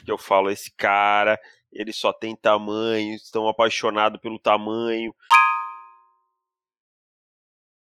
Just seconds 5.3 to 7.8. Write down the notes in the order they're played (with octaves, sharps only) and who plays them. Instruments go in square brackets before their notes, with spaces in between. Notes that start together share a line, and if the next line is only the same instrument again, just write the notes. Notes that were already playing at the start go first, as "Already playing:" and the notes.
[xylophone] A#5 C6 D#6 G#6 D7 D#7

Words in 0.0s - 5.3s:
Que eu falo, esse cara, ele só tem tamanho, estão apaixonados pelo tamanho,